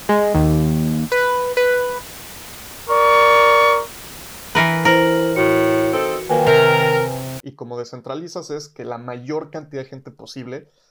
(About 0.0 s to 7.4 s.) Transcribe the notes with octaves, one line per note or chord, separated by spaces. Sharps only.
G#3
D#2
B4
B4
A#4 D5 C#6
E3 A#4 B4
E4 A#4 C5 F#7
A2 F#4 C#7
C4 D#4 A4
D#3 F3 F#3 A#3 B4 G5 G#5
C3 A#4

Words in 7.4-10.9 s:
Y como descentralizas es que la mayor cantidad de gente posible